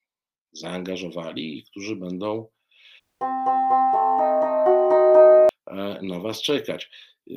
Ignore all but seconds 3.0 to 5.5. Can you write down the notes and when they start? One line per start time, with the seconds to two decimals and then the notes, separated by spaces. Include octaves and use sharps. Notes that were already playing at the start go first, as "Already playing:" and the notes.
3.21 C4
3.46 C4
3.70 C4
3.93 A3
4.18 D#4
4.42 D#4
4.66 F#4
4.90 D#4
5.14 D#4